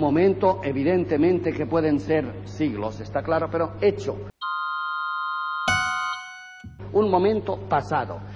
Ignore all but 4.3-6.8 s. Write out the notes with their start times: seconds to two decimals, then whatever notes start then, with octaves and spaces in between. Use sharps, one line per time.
4.41 C6 D#6 F6
5.68 F#5